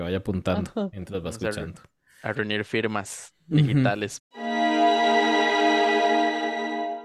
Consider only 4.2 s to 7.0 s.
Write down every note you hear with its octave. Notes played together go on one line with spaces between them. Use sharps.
A#3 D#4 G#4 F5 B5 B6